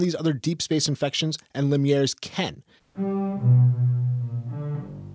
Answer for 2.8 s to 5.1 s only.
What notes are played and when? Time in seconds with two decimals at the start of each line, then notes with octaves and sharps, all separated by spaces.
2.97 G3
3.40 B2
3.76 B2
4.18 A#2
4.48 D3
4.81 G1